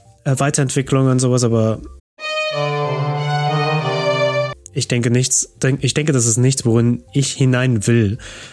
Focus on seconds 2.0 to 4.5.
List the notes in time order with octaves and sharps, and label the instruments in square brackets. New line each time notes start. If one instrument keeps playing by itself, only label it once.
[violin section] D#5
[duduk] D3 [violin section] D5
[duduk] C3 [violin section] C5
[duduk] D3
[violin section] F#5
[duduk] D#3 [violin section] D#5
[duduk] D3
D#3
[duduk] C3 [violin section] D5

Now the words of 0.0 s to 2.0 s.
Weiterentwicklung und sowas, aber